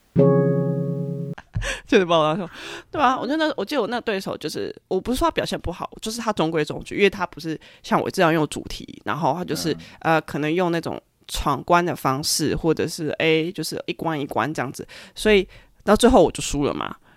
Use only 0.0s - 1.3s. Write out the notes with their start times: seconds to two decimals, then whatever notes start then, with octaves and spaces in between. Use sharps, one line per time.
0.16 C#3 E3 F3 C4 G#4 C#5